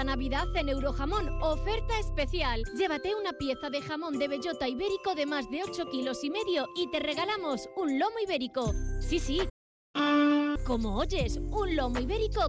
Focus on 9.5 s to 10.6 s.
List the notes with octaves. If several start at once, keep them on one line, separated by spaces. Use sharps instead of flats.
D4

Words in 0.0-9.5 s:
Navidad en Eurojamón, oferta especial. Llévate una pieza de jamón de bellota ibérico de más de 8 kilos y medio y te regalamos un lomo ibérico. Sí, sí,